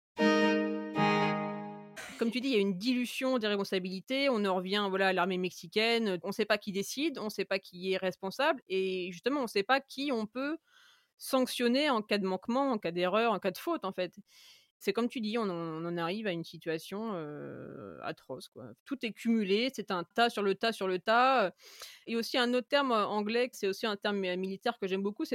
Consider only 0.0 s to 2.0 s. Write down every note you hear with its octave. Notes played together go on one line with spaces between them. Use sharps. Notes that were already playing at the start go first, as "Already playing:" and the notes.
G#3 D#4 A#4 D#5
D#3 G#3 D#4 G#4